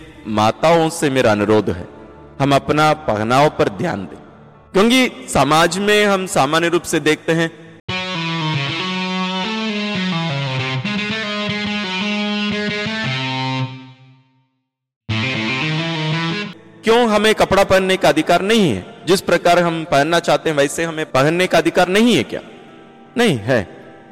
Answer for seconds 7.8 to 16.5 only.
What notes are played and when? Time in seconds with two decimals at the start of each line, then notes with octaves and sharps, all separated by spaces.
7.90 F#3
8.15 E3
8.41 D#3
8.54 C#3
8.67 E3
8.80 F#3
9.44 A3
9.69 G#3
9.95 F#3
10.12 E3
10.30 C#3
10.47 C3
10.59 C3
10.86 G#3
10.98 G#3
11.11 A3
11.23 G#3
11.49 G#3
11.67 G#3
11.84 F#3
12.01 G#3
12.52 G#3
12.70 G#3
12.86 A3
13.04 C3
15.10 A2
15.22 C3
15.35 A2
15.48 C3
15.61 D#3
15.78 E3
15.95 D#3
16.12 E3
16.30 G#3